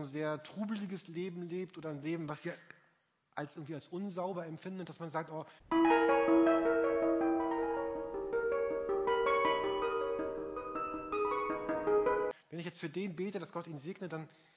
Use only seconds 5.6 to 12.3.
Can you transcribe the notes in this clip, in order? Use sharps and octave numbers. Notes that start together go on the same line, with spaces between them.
E4 B5
G#5
A#4 A#5
C#5 G#5
E4
E4 E5
A#4
C#5 E5
E4 D#5
E4 G5
A#4 B5
A#5
A#4 G#5
C#5 A#5
D#4
G4
A#4
C#5
D#4
G4
A#4 B5
C#5 C#6
D#4 B5
G4 B5
A#4 D#6
C#5
D#4
G4
B4 D#6
D#4 E6
D#4
G#4 D#6
B5
B4 C#6
D#4
D#4
G#4
B4